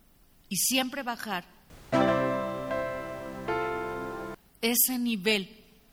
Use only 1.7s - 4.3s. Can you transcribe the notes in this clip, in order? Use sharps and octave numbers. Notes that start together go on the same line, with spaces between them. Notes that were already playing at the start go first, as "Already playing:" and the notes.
C3 G3 C4 E4 E5
D5
C5 E5
C5 E5
F4 A4